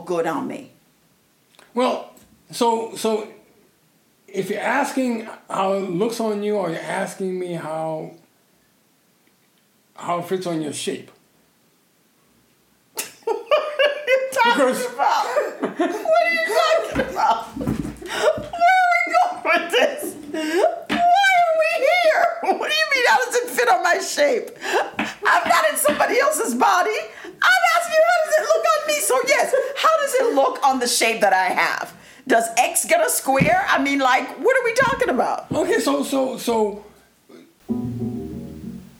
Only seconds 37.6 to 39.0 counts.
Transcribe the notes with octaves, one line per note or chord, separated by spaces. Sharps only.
A#2 G#3 B3 F#4
A#1
A#2 G#3 B3 F#4
D#2
C#3 F#3 A#3
D#2
C#3 F#3 A#3